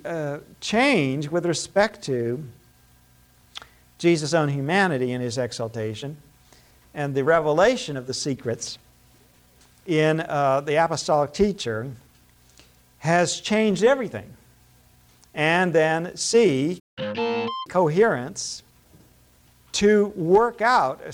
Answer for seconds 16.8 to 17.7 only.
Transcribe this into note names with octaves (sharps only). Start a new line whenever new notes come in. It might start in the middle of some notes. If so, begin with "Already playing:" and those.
C2 G#2 C5
A2 A#3 A5
C6